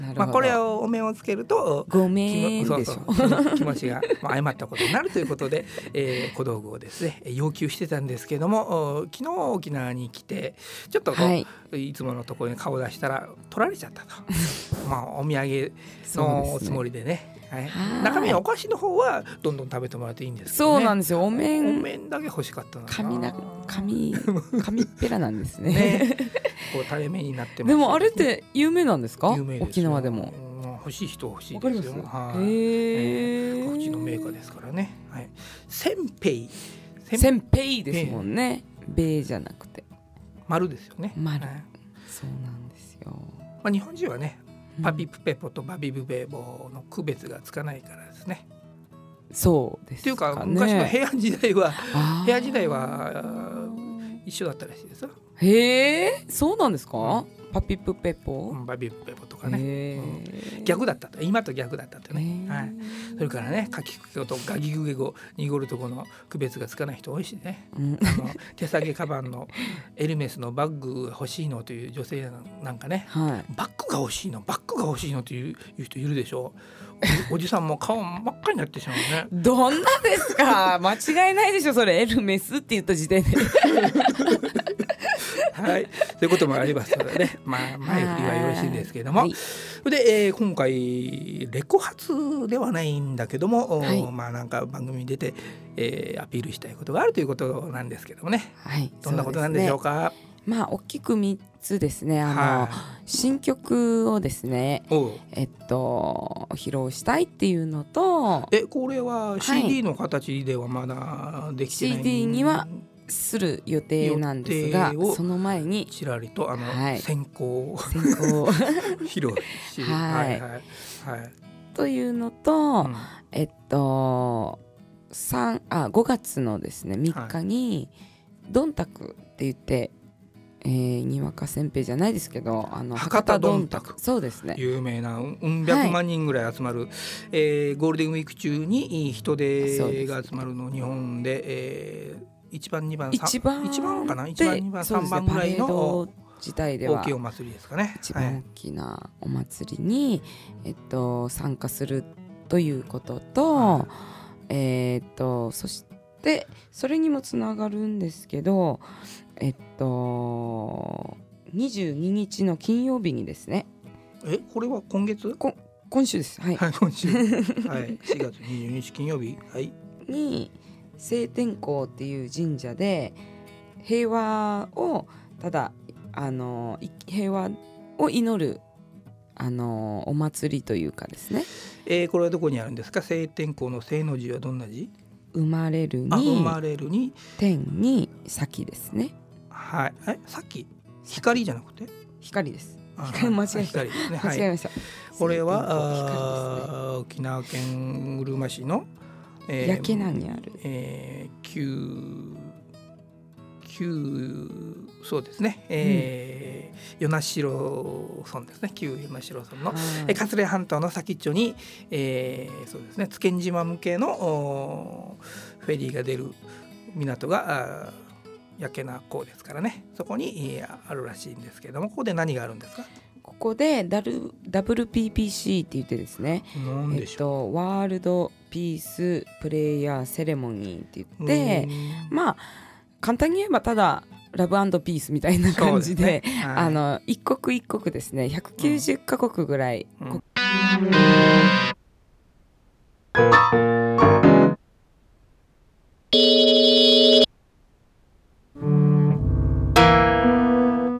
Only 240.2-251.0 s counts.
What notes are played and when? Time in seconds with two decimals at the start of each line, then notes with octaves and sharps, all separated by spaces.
240.37 F#3 G3 B3
240.93 D#3 B4 C5 D#5
243.15 A#2 B4 G#6
243.31 A#5 B5 C#6 D#6 E6 A6
243.52 A#2
243.98 G#1 A#4 C#6
244.23 C#3 E3 F#3 G#3 B3 D4
246.13 B3 G#4 A4 C#5 D#5
248.58 D3 F#3
249.16 G1 C2
249.76 E3 A#3
250.20 B3